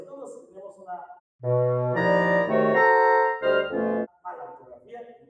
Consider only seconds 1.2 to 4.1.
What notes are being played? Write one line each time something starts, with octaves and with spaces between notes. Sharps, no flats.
B2
D#2 A#2 F3 E4 D5 A#5
G#2 C3 D#3 A3 F#4 C#5
F#4 A4 C5 A#5
D2 G3 C5 D#5 F6
F2 B2 A3 C#4 F4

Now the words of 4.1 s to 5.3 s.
mala ortografía, y